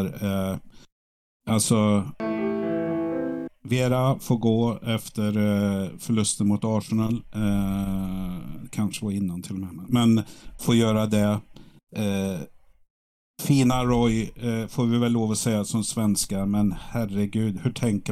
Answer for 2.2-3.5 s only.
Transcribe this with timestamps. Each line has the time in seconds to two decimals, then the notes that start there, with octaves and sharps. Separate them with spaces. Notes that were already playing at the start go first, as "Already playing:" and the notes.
Already playing: E3 A3 E4
2.38 G4
2.63 E3
2.87 E3
3.12 C4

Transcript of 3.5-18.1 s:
Vera får gå efter eh, förlusten mot Arsenal. Eh, kanske var innan till och med. Men får göra det. Eh, Fina Roy eh, får vi väl lov att säga som svenska, men herregud, hur tänker